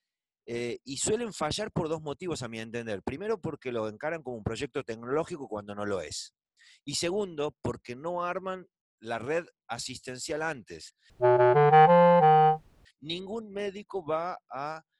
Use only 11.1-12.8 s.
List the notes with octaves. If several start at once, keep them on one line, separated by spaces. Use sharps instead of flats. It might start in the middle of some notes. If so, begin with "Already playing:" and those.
B2
B2
D3
D#3
F3
D#3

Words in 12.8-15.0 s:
Ningún médico va a...